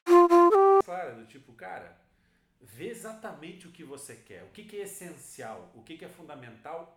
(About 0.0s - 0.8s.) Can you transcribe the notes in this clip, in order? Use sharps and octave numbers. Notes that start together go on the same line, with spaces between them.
F4
F4
A4
G4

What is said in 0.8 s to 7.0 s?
clara, do tipo, cara, vê exatamente o que você quer, o que, que é essencial, o que, que é fundamental